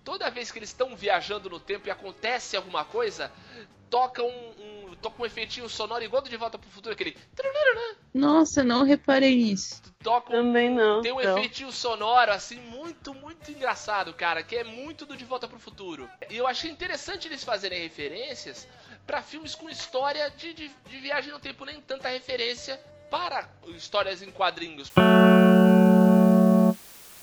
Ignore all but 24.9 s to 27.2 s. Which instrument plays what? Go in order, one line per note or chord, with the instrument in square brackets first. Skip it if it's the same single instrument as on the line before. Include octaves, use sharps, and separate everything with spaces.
[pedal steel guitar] F#3 A3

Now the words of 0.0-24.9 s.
Toda vez que eles estão viajando no tempo e acontece alguma coisa, toca um, um- toca um efeitinho sonoro igual do De Volta pro Futuro, aquele. Nossa, não reparei nisso. Toca um Também não. Tem um não. efeitinho sonoro, assim, muito, muito engraçado, cara, que é muito do De Volta pro Futuro. E eu achei interessante eles fazerem referências pra filmes com história de, de, de viagem no tempo, nem tanta referência para histórias em quadrinhos.